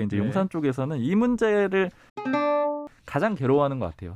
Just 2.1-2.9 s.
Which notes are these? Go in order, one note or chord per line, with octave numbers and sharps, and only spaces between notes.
G#4
C4
D4